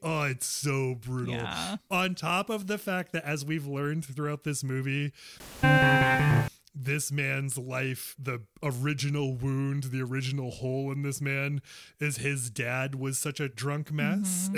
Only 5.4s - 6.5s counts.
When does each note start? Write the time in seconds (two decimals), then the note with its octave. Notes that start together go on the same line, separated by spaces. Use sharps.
5.63 D3 C4
5.82 C#3
6.01 C3
6.19 D3
6.30 A#2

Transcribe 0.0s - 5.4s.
Oh, it's so brutal. Yeah. On top of the fact that, as we've learned throughout this movie,